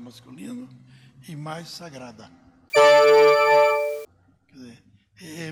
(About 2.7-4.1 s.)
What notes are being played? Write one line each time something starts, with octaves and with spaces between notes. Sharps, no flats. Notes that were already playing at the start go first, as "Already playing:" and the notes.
A4 D5 D7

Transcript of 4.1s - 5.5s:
Quer dizer, é,